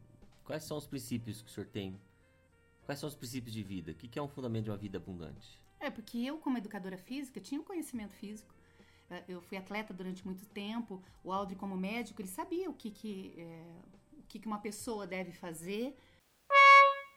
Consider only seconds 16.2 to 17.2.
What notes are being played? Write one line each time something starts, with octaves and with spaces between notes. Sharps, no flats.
C#5